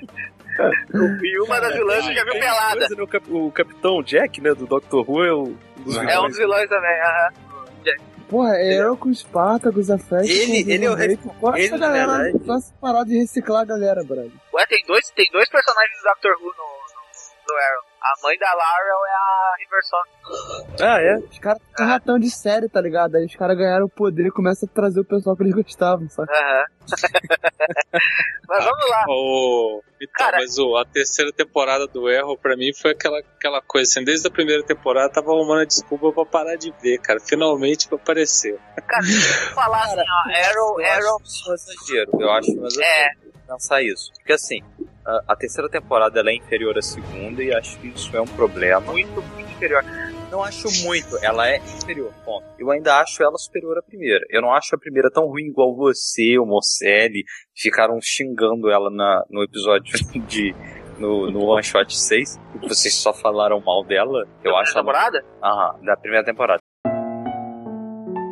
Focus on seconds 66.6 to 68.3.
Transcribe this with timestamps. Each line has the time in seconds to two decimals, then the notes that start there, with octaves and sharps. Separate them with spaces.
66.85 A#2 E5
67.26 A#2 F#5
67.66 A3
68.07 F#3
68.16 A5